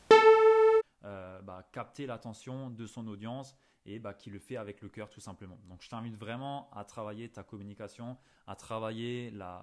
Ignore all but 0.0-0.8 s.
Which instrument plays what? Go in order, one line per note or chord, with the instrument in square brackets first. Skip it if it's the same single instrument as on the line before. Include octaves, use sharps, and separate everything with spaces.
[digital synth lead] A4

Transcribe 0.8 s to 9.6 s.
euh, bah, capter l'attention de son audience et bah, qui le fait avec le cœur tout simplement. Donc je t'invite vraiment à travailler ta communication, à travailler